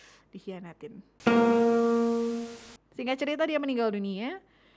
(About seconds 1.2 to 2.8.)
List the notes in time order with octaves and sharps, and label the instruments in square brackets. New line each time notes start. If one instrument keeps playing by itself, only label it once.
[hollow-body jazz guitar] A#3